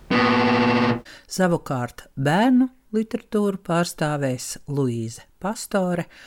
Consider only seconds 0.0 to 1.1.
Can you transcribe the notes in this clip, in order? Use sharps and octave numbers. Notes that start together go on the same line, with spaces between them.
A#2 B3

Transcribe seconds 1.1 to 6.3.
Savukārt bērnu literatūru pārstāvēs Luīze Pastore